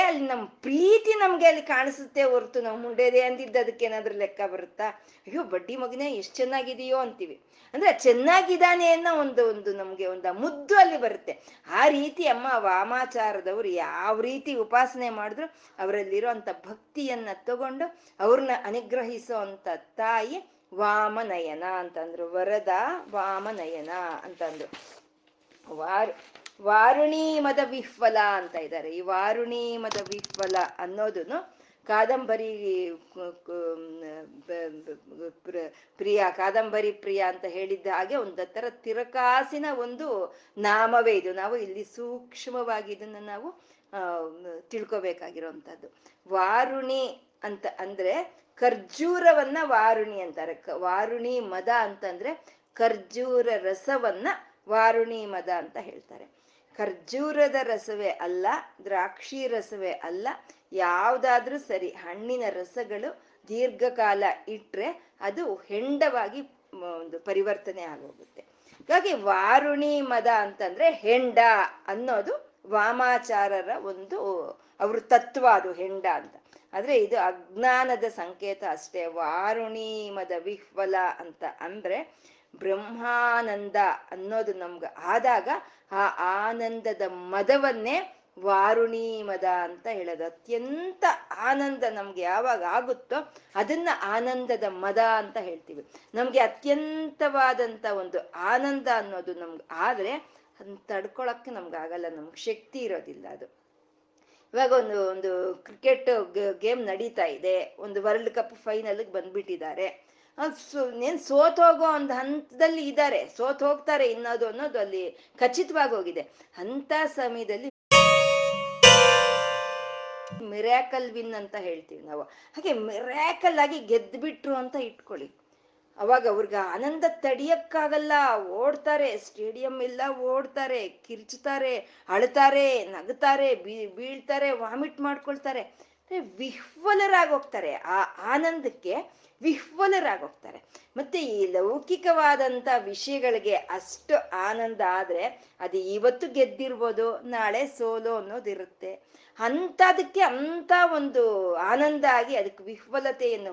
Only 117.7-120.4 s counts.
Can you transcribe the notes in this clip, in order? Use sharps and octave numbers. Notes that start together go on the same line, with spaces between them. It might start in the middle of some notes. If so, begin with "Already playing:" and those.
C#5 D#5 A#5
B4 C5 D5 F5 A5 A#5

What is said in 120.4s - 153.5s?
ಮಿರಾಕಲ್ ವಿನ್ ಅಂತ ಹೇಳ್ತೀವಿ ನಾವು. ಹಾಗೆ ಮಿರಾಕಲ್ ಆಗಿ ಗೆದ್ದುಬಿಟ್ರು ಅಂತ ಇಟ್ಕೊಳ್ಳಿ. ಅವಾಗ ಅವ್ರಿಗೆ ಆನಂದ ತಡಿಯಕ್ಕಾಗಲ್ಲ, ಓಡ್ತಾರೆ, ಸ್ಟೇಡಿಯಂ ಎಲ್ಲ ಓಡ್ತಾರೆ, ಕಿರ್ಚ್ತಾರೆ, ಅಳ್ತಾರೆ, ನಗ್ತಾರೆ ಬೀಳ್ತಾರೆ, ವಾಮಿಟ್ ಮಾಡ್ಕೊಳ್ತಾರೆ. ವಿಹ್ವಲರಾಗೋಗ್ತಾರೆ. ಆ ಆನಂದಕ್ಕೆ ವಿಹ್ವಲರಾಗೋಗ್ತಾರೆ. ಮತ್ತೆ ಈ ಲೌಕಿಕವಾದಂತ ವಿಷಯಗಳಿಗೆ ಅಷ್ಟು ಆನಂದ ಆದ್ರೆ ಅದು ಇವತ್ತು ಗೆದ್ದಿರ್ಬೋದು, ನಾಳೆ ಸೋಲು ಅನ್ನೋದಿರುತ್ತೆ. ಅಂಥದಕ್ಕೆ ಅಂತ ಒಂದು ಆನಂದ ಆಗಿ ಅದಕ್ಕೆ ವಿಹ್ವಲತೆಯನ್ನು